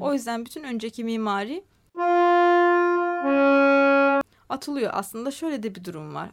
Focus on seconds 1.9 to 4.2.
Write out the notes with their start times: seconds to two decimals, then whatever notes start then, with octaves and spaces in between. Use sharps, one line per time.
1.97 F4
3.23 C#4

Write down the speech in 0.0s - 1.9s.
O yüzden bütün önceki mimari